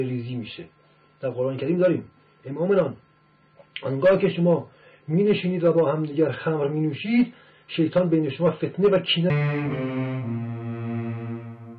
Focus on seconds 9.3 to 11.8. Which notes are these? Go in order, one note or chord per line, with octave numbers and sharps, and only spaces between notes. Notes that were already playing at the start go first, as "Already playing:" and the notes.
Already playing: D3
C3
A#2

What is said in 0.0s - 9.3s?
ریزی میشه. در قرآن کریم داریم امامنان آنگاه که شما می نشینید و با هم دیگر خمر می نوشید شیطان بین شما فتنه و کینه